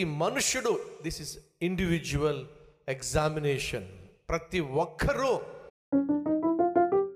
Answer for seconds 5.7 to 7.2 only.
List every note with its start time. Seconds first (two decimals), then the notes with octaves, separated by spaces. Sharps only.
5.92 C#4
6.09 D4
6.26 D#4
6.43 E4
6.59 F4
6.76 F4
6.92 G4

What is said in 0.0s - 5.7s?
మనుష్యుడు దిస్ ఇస్ ఇండివిజువల్ ఎగ్జామినేషన్ ప్రతి ఒక్కరూ